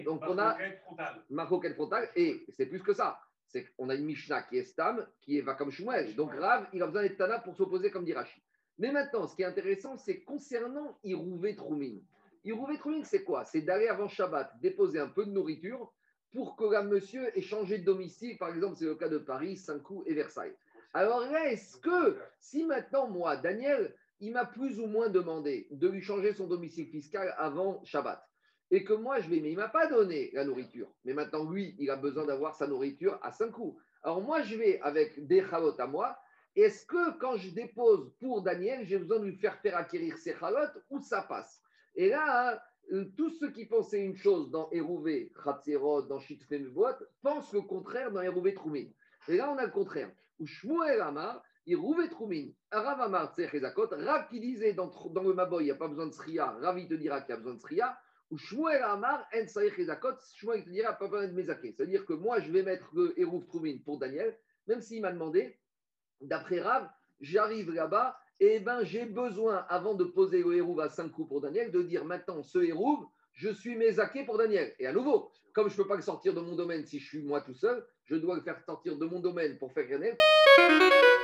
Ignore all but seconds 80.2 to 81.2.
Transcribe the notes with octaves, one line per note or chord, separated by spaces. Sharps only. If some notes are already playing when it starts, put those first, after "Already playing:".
Already playing: D#5
C#5
F4
D#4
F#4
C#5
B4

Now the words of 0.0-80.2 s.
Donc, on a Maroquette frontale. Et c'est plus que ça. C'est qu'on a une Mishnah qui est Stam, qui va comme Shmuel. Donc, Rav, il a besoin d'être Tana pour s'opposer comme dit. Mais maintenant, ce qui est intéressant, c'est concernant Irouvé Troumin. Irouvé Troumin, c'est quoi? C'est d'aller avant Shabbat déposer un peu de nourriture pour que la monsieur ait changé de domicile. Par exemple, c'est le cas de Paris, Saint-Cloud et Versailles. Alors là, est-ce que si maintenant, moi, Daniel, il m'a plus ou moins demandé de lui changer son domicile fiscal avant Shabbat. Et que moi, je vais, mais il ne m'a pas donné la nourriture. Mais maintenant, lui, il a besoin d'avoir sa nourriture à cinq coups. Alors moi, je vais avec des chalotes à moi. Est-ce que quand je dépose pour Daniel, j'ai besoin de lui faire faire acquérir ses chalotes ou ça passe? Et là, hein, tous ceux qui pensaient une chose dans Hérouvé, Khatzerot, dans boîte pensent le contraire dans Hérouvé Troumine. Et là, on a le contraire. Ou Shmuel Amar, il rouvait Troumin, Rav Amar Tzechezakot, Rav qui disait dans, le Maboy, il n'y a pas besoin de Sriya, Rav il te dira qu'il y a besoin de Sriya, ou Shmuel Amar En Tzechezakot, Shmuel te dira pas besoin de Mezake. C'est-à-dire que moi, je vais mettre le Hérouv Troumin pour Daniel, même s'il m'a demandé, d'après Rav, j'arrive là-bas, et ben j'ai besoin, avant de poser le à 5 coups pour Daniel, de dire maintenant, ce Hérouv, je suis mésaqué pour Daniel. Et à nouveau, comme je ne peux pas le sortir de mon domaine si je suis moi tout seul, je dois le faire sortir de mon domaine pour faire Daniel